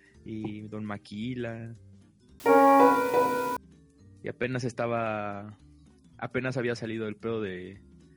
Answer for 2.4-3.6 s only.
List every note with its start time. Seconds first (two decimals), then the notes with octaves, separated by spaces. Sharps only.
2.46 C#4 A#4
2.80 B4
3.14 B4